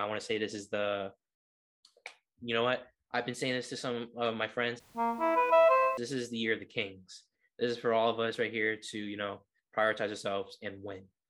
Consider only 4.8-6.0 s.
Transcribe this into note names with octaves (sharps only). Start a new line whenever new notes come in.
A#3
E4
B4
E5
C5